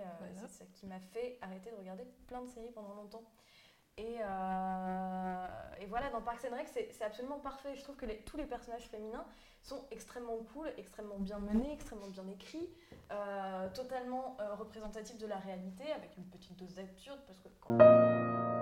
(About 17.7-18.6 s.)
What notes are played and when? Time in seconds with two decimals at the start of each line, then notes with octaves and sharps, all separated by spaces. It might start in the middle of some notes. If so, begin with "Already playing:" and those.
Already playing: A#2 A#3
17.80 D#5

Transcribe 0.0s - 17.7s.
euh, Voilà. C'est ça qui m'a fait arrêter de regarder plein de séries pendant longtemps. Et, euh, et voilà, dans Parks and Rec, c'est c'est absolument parfait. Je trouve que les- tous les personnages féminins sont extrêmement cool, extrêmement bien menés, extrêmement bien écrits, euh, totalement euh, représentatifs de la réalité, avec une petite dose d'absurde, parce que quand